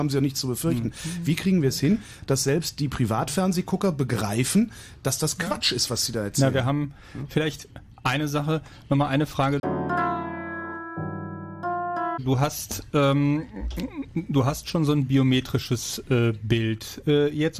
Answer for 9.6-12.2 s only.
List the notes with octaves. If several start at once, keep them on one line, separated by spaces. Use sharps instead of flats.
F2 D3 F#3 A3 C#4 D#4
F4
E4
G2 D#3 F#3
F4
E4